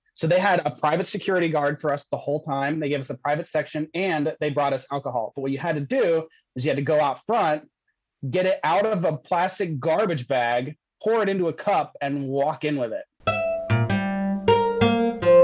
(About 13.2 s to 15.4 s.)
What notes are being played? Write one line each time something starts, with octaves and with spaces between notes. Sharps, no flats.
E5
A#2
G3
A#4
A#3
F3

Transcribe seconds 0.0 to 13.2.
So they had a private security guard for us the whole time. They gave us a private section and they brought us alcohol. But what you had to do is you had to go out front, get it out of a plastic garbage bag, pour it into a cup, and walk in with it